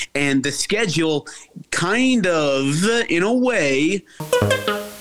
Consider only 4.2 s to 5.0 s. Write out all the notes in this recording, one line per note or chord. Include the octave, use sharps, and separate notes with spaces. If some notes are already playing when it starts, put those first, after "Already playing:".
Already playing: D#3
B4
G#2
C5
G#3